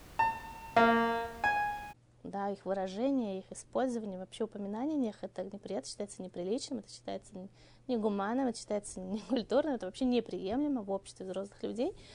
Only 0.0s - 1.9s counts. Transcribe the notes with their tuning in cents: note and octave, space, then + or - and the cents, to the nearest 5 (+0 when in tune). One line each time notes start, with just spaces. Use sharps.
A5 +40
A#3 -15
G#5 -5